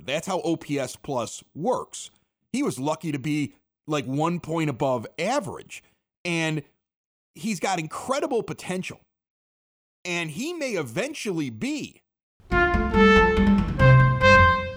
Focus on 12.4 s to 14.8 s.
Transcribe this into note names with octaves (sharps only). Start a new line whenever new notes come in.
D4 F4
A3
G3 A4
F3
G3
G3
E3
D3
C3 C5
A2
G2 C5
F2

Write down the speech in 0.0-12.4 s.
That's how OPS plus works. He was lucky to be like one point above average. And he's got incredible potential. And he may eventually be